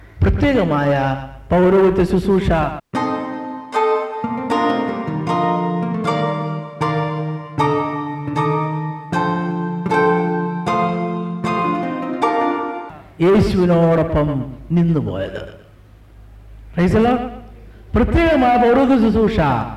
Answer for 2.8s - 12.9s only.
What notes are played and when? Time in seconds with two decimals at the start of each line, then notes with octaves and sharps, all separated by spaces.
2.95 C4 D#4 A4 D#5 G5 C6
3.72 A4 D#5 G5 C6
4.24 A#3
4.37 C4
4.50 A#3 D4 F4 A#4 D#5 A#5
4.61 D4
4.69 A3 C4
4.88 G3 A#3
5.07 D#3 G3
5.27 D3 F3 F4 A#4 D#5 A#5
5.82 A#3
5.94 A3
6.04 D#3 G3 A#4 D5 F5 C6
6.81 D#3 A#4 D5 F5 C6
7.58 D3 A4 D#5 A#5 D6
8.27 D3
8.35 D#3 A4 D#5 A#5 D6
9.12 D3 F3 A4 C5 G5
9.86 G3
9.89 D3 F3 A4 C5 G5
10.66 F3 A3 C5 F5 C6 D#6
11.44 F3 A3 C5 F5 C6 D#6
11.57 G4
11.64 D4 F4
11.75 F4
11.83 C4 D#4
12.02 C4 D#4
12.13 F4
12.22 D#4 G4 A#4 F5 A5 D6
12.41 D4 F4